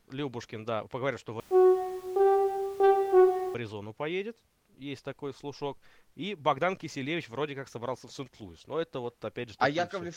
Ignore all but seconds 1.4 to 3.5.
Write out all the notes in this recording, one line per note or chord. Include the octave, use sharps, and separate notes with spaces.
F#4
G4
G4
F#4